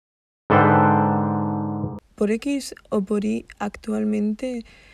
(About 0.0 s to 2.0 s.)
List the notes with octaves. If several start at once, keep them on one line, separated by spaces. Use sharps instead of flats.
G#2 D3 A4 B4 C5 G5